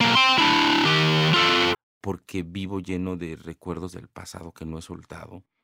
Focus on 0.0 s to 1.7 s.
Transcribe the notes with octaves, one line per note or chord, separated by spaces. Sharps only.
B1 A#3
G5 C6
D4 E4
D#3 G4
F4 A4